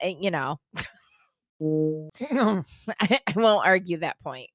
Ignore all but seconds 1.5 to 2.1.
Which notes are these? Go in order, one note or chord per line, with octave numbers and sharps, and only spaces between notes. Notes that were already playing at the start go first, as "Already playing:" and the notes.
D#3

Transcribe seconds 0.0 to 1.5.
you know,